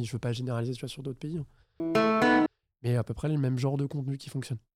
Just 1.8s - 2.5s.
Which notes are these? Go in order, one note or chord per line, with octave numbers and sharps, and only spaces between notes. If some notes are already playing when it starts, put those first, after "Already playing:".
Already playing: E3
A3
D#3 B3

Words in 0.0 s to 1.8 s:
Je veux pas généraliser tu vois, sur d'autres pays, hein.